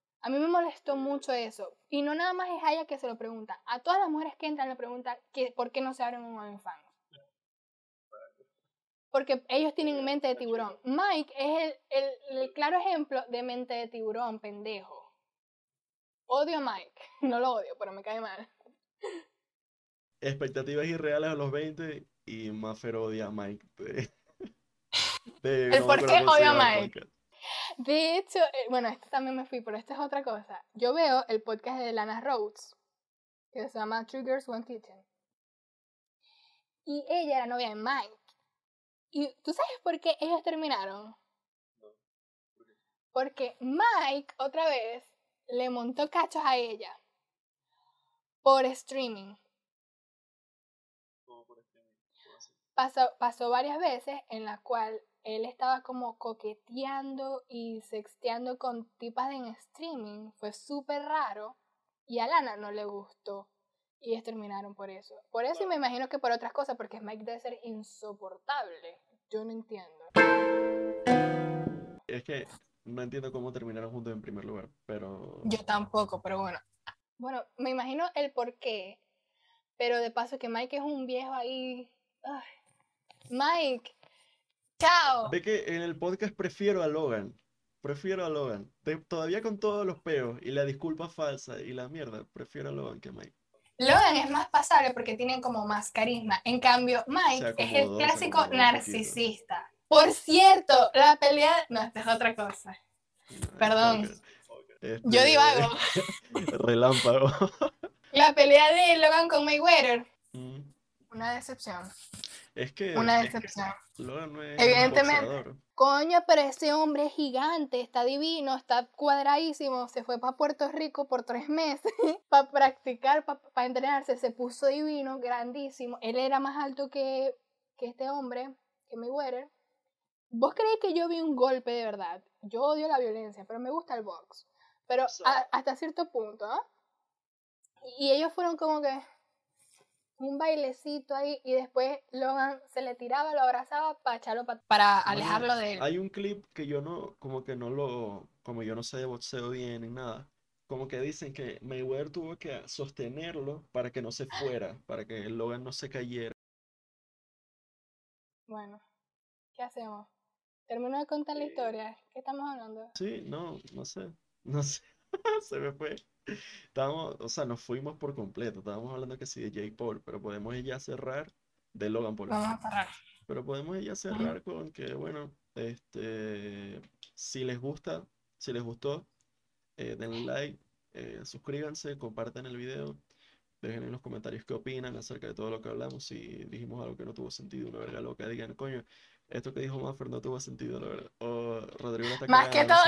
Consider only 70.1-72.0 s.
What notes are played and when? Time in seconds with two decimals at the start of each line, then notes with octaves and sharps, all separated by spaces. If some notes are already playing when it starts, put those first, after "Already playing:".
70.16 A3 E4 A4 A#4 C5 A5
71.07 D#3 F3 B3